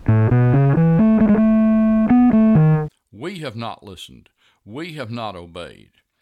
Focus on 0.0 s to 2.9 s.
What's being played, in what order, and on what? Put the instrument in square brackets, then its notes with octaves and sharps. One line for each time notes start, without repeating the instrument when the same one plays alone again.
[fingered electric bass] A2
B2
C#3
E3
A3
A3
G#3
A3
B3
A3
D#3